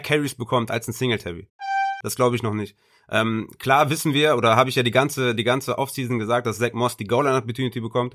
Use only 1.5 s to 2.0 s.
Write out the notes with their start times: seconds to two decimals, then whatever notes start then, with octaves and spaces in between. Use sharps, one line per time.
1.60 G5